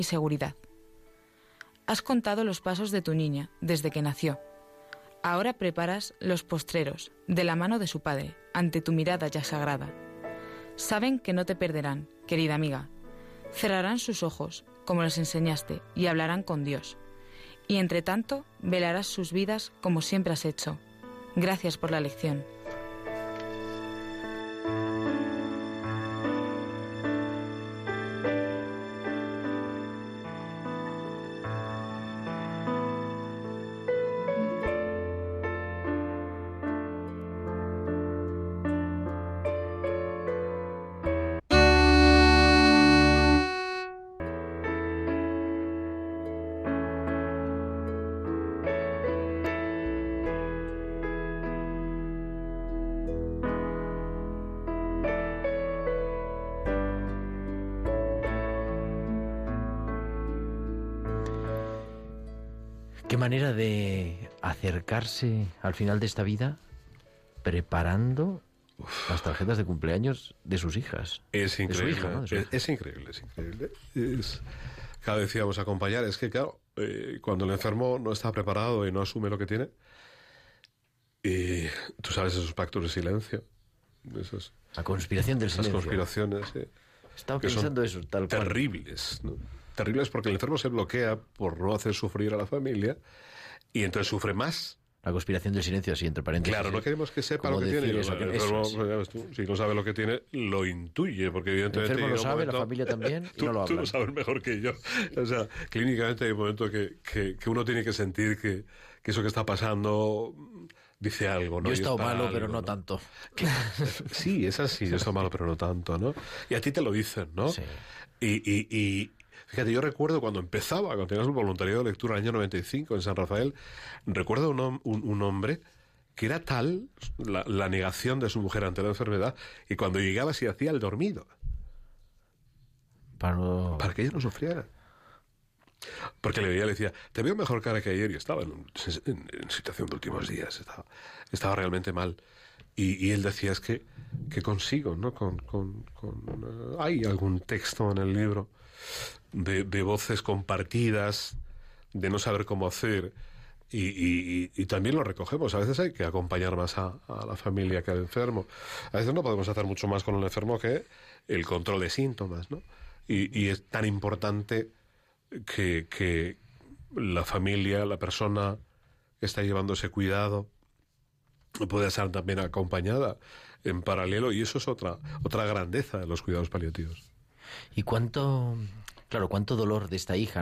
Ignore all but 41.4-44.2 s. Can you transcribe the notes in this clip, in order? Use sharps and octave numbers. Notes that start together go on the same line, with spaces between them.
D2 D4 F#4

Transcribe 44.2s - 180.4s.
Manera de acercarse al final de esta vida preparando las tarjetas de cumpleaños de sus hijas. Es increíble. es, increíble, es increíble. cada vez íbamos a acompañar. Es que, claro, eh, cuando el enfermo no está preparado y no asume lo que tiene, y tú sabes esos pactos de silencio. Esos, la conspiración del silencio. Las conspiraciones, Estaba pensando eso, tal cual. Terribles, ¿no? Terribles porque el enfermo se bloquea por no hacer sufrir a la familia y entonces sufre más. La conspiración del silencio, así entre paréntesis. Claro, no queremos que sepa lo que tiene. el enfermo, si no sabe lo que tiene, lo intuye, porque evidentemente... El enfermo lo sabe, la familia también, y tú, no lo Tú lo sabes mejor que yo. O sea, clínicamente hay un momento que, que, uno tiene que sentir que, que, eso que está pasando dice algo, ¿no? Yo he estado malo, pero no, tanto. sí, es así, yo he estado malo, pero no tanto, ¿no? Y a ti te lo dicen, ¿no? Sí. y, y, Fíjate, yo recuerdo cuando empezaba, cuando teníamos un voluntariado de lectura en el año 95 en San Rafael, recuerdo un, un, hombre que era tal la, negación de su mujer ante la enfermedad y cuando llegaba se hacía el dormido. Para, para que ella no sufriera. Porque le veía, le decía, te veo mejor cara que ayer y estaba en, situación de últimos días, estaba, estaba realmente mal. Y, él decía, es que, que consigo, ¿no? Con, con, eh, hay algún texto en el libro de, voces compartidas, de no saber cómo hacer, Y, también lo recogemos. A veces hay que acompañar más a, la familia que al enfermo. A veces no podemos hacer mucho más con el enfermo que el control de síntomas, ¿no? Y, es tan importante que, que la familia, la persona que está llevando ese cuidado, puede ser también acompañada en paralelo y eso es otra otra grandeza de los cuidados paliativos. ¿Y cuánto claro, cuánto dolor de esta hija,